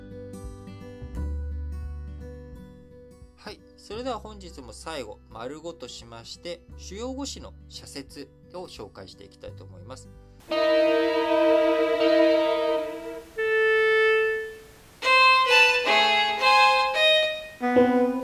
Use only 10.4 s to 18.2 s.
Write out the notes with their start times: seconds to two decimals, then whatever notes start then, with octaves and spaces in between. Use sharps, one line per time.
10.52 D#4 E4 A#4
12.00 D#4
13.38 A4
15.02 C5
15.46 B4 A5
15.85 A3 G#4
16.39 C5 G#5
16.94 D#5
17.62 B3
17.76 C4 B4